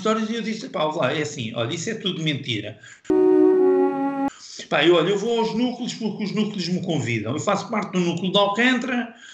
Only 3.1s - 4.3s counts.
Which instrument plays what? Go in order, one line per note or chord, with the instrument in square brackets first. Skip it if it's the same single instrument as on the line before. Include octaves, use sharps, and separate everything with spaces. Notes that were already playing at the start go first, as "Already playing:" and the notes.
Already playing: [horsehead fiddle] D#4 [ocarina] F#4
[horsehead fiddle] C#4